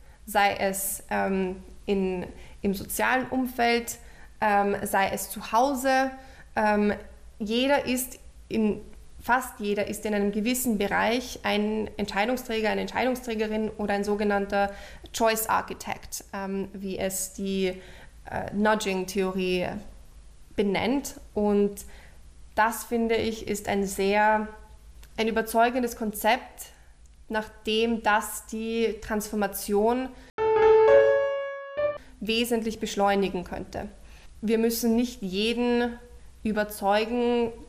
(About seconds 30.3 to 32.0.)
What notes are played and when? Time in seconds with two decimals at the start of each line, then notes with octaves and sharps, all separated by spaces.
30.38 A4
30.56 G#4
30.62 A4
30.88 C#5
31.77 D5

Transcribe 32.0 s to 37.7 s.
wesentlich beschleunigen könnte. Wir müssen nicht jeden überzeugen,